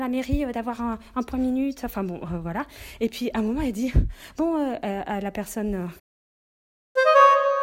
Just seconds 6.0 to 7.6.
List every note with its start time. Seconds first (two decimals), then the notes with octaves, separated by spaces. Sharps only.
6.97 C5
7.06 D#5
7.14 C#5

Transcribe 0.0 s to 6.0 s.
à la mairie d'avoir un, un, point minute. Enfin bon, euh, voilà. Et puis à un moment, elle dit bon euh, à la personne